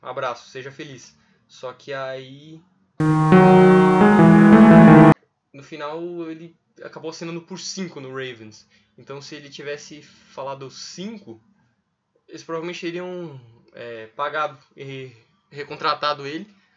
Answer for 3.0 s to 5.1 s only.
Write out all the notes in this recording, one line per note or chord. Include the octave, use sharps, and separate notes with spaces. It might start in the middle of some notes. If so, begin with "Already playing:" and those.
Already playing: D#3
F#3
G#3
E3
A3
E3
D#3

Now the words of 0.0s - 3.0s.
Abraço, seja feliz. Só que aí,